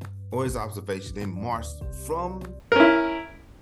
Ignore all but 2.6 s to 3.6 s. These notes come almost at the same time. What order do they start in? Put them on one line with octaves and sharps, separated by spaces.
A#4 C#4 E4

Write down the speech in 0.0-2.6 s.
or his observation, they marched from